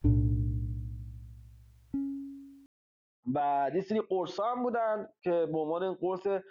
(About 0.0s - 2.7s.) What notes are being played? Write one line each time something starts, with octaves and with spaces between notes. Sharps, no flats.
B1 A2 D4
C#4